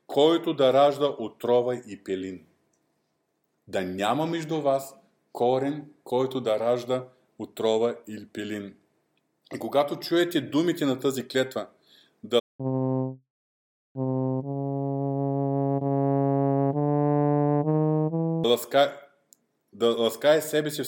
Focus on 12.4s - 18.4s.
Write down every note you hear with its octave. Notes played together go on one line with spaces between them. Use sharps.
C3
C3
C#3
C#3
D3
D#3
E3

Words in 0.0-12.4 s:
който да ражда отрова и пелин. Да няма между вас корен, който да ражда отрова или пелин. И когато чуете думите на тази клетва, да,